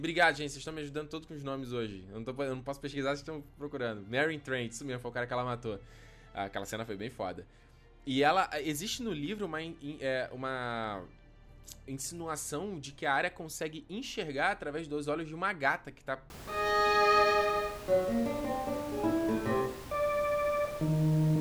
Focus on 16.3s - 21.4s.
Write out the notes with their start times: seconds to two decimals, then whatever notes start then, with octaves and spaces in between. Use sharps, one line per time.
16.52 G#4 D#5
17.88 F#3
18.08 A#3
18.26 D4
18.44 C4
18.67 D4
18.92 G#4
19.03 E4
19.29 A3
19.45 C3
19.91 D5
20.81 D#3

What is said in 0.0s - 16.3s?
Obrigado, gente, vocês estão me ajudando todos com os nomes hoje. Eu não, tô, eu não posso pesquisar, vocês estão procurando. Mary Trent, isso mesmo, foi o cara que ela matou. Aquela cena foi bem foda. E ela, existe no livro uma, é, uma insinuação de que a área consegue enxergar através dos olhos de uma gata que tá,